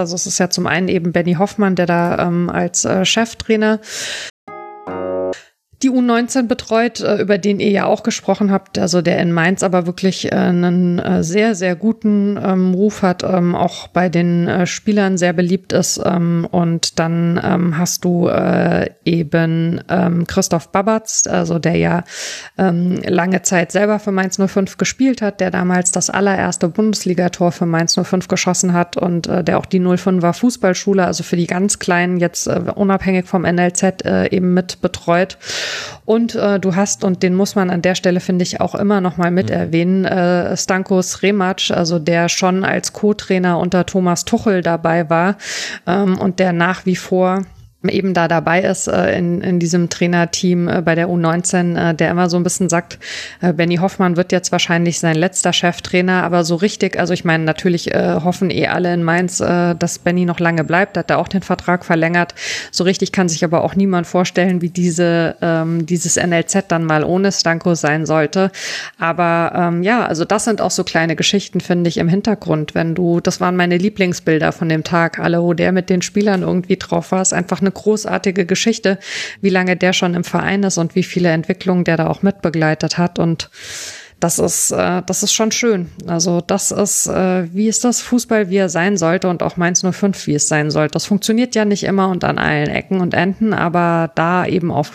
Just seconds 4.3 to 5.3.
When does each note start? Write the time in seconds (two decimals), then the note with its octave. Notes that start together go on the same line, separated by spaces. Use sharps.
4.48 G#4
4.87 F#2 G#4 A#5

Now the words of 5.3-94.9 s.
die U19 betreut, äh, über den ihr ja auch gesprochen habt, also der in Mainz aber wirklich äh, einen äh, sehr, sehr guten ähm, Ruf hat, ähm, auch bei den Spielern sehr beliebt ist. Ähm, und dann hast du eben Christoph Babatz, also der ja lange Zeit selber für Mainz 05 gespielt hat, der damals das allererste Bundesligator für Mainz 05 geschossen hat und der auch die 05er Fußballschule, also für die ganz Kleinen jetzt unabhängig vom NLZ eben mit betreut. Und äh, du hast, und den muss man an der Stelle, finde ich, auch immer noch mal mit mhm. erwähnen, äh, Stankos Remac, also der schon als Co-Trainer unter Thomas Tuchel dabei war ähm, und der nach wie vor eben da dabei ist äh, in, in diesem Trainerteam äh, bei der U19, äh, der immer so ein bisschen sagt, äh, Benny Hoffmann wird jetzt wahrscheinlich sein letzter Cheftrainer, aber so richtig, also ich meine, natürlich äh, hoffen eh alle in Mainz, äh, dass Benny noch lange bleibt, hat er auch den Vertrag verlängert. So richtig kann sich aber auch niemand vorstellen, wie diese ähm, dieses NLZ dann mal ohne Stanko sein sollte. Aber ähm, ja, also das sind auch so kleine Geschichten, finde ich, im Hintergrund. Wenn du, das waren meine Lieblingsbilder von dem Tag, alle, wo der mit den Spielern irgendwie drauf war, ist einfach eine eine großartige Geschichte, wie lange der schon im Verein ist und wie viele Entwicklungen der da auch mitbegleitet hat. Und das ist, äh, das ist schon schön. Also das ist, äh, wie ist das Fußball, wie er sein sollte und auch Mainz 05, wie es sein sollte. Das funktioniert ja nicht immer und an allen Ecken und Enden, aber da eben auf